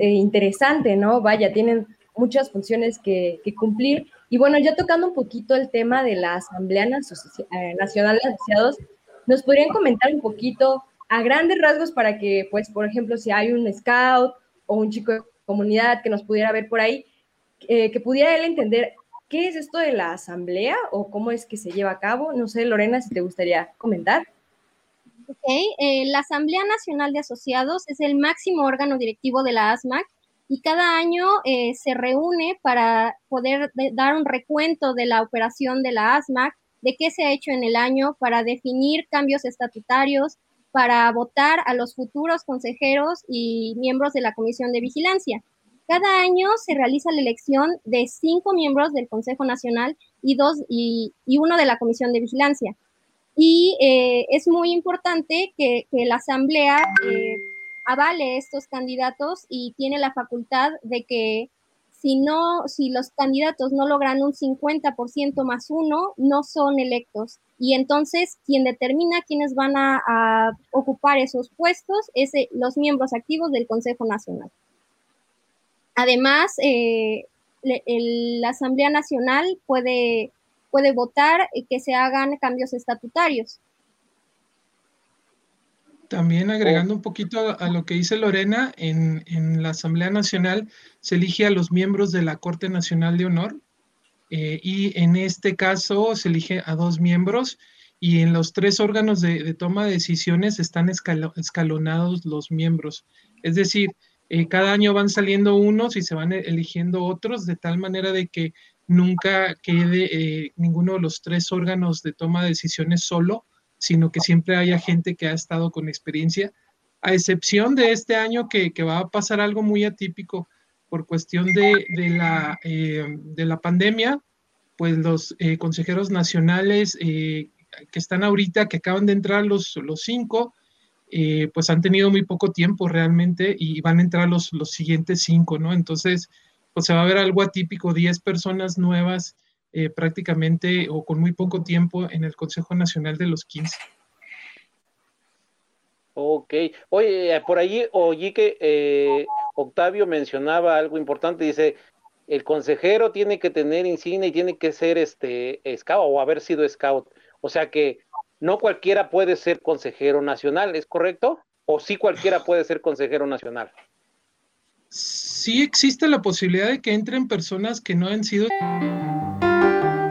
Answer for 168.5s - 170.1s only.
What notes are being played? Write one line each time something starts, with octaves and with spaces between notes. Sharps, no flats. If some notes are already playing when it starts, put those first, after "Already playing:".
Already playing: G4
F3
D4
D#3
G2
G3 F4
D4 G4
D#3 G4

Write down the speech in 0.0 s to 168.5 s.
eh, interesante, ¿no? Vaya, tienen muchas funciones que, cumplir. Y bueno, ya tocando un poquito el tema de la Asamblea Nacional de Asociados, ¿nos podrían comentar un poquito a grandes rasgos para que, pues, por ejemplo, si hay un scout o un chico de comunidad que nos pudiera ver por ahí, eh, que pudiera él entender qué es esto de la Asamblea o cómo es que se lleva a cabo? No sé, Lorena, si te gustaría comentar. Eh, la Asamblea Nacional de Asociados es el máximo órgano directivo de la ASMAC y cada año eh, se reúne para poder dar un recuento de la operación de la ASMAC, de qué se ha hecho en el año, para definir cambios estatutarios, para votar a los futuros consejeros y miembros de la Comisión de Vigilancia. Cada año se realiza la elección de cinco miembros del Consejo Nacional y, dos, y uno de la Comisión de Vigilancia. Y eh, es muy importante que, la Asamblea eh, avale estos candidatos y tiene la facultad de que si no, si los candidatos no logran un 50% más uno, no son electos. Y entonces quien determina quiénes van a, ocupar esos puestos es eh, los miembros activos del Consejo Nacional. Además, la Asamblea Nacional puede puede votar que se hagan cambios estatutarios. También agregando un poquito a, lo que dice Lorena, en, la Asamblea Nacional se elige a los miembros de la Corte Nacional de Honor eh, y en este caso se elige a dos miembros y en los tres órganos de, toma de decisiones están escalonados los miembros. Es decir, eh, cada año van saliendo unos y se van eligiendo otros de tal manera de que nunca quede eh, ninguno de los tres órganos de toma de decisiones solo, sino que siempre haya gente que ha estado con experiencia, a excepción de este año que, va a pasar algo muy atípico por cuestión de, la, eh, de la pandemia, pues los eh, consejeros nacionales que están ahorita, que acaban de entrar los, los cinco, eh, pues han tenido muy poco tiempo realmente y van a entrar los, los siguientes cinco, ¿no? Entonces, pues se va a ver algo atípico, 10 personas nuevas eh, prácticamente o con muy poco tiempo en el Consejo Nacional de los 15. Ok, oye, por allí oí que eh, Octavio mencionaba algo importante, dice, el consejero tiene que tener insignia y tiene que ser este scout o haber sido scout. O sea que no cualquiera puede ser consejero nacional, ¿es correcto? ¿O sí cualquiera puede ser consejero nacional? Sí existe la posibilidad de que entren personas que no han sido